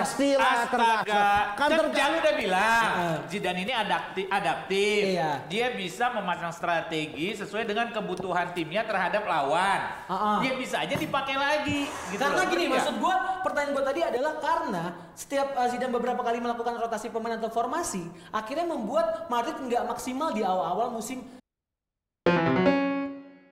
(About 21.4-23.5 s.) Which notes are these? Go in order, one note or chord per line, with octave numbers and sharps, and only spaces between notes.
F3
E3
C3
F#3
C#4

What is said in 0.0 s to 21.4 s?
pasti lah terpaksa. Astaga, Kan kan ter- Jalu udah bilang Heeh. Zidane ini adaptif, adaptif. Iya. Dia bisa memasang strategi sesuai dengan kebutuhan timnya terhadap lawan. Heeh. Dia bisa aja dipakai lagi. Gitu karena gini, Ngerti maksud gua pertanyaan gua tadi adalah karena setiap uh, Zidane beberapa kali melakukan rotasi pemain atau formasi, akhirnya membuat Madrid nggak maksimal di awal-awal musim